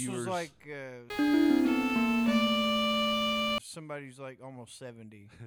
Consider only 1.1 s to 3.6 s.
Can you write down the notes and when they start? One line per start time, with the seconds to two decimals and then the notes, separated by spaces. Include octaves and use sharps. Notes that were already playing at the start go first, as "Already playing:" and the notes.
Already playing: G#4
1.19 D4
1.34 E4
1.50 C4
1.65 B3 A4
1.96 A#3
2.27 A3 D5